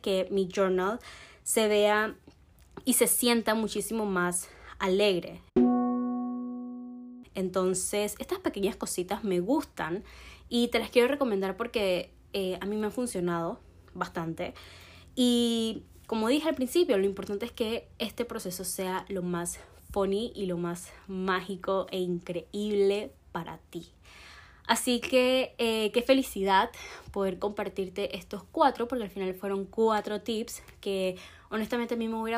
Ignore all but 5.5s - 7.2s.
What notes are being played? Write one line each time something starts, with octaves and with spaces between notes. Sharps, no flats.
B3 F#4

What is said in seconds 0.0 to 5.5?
que mi journal se vea y se sienta muchísimo más alegre.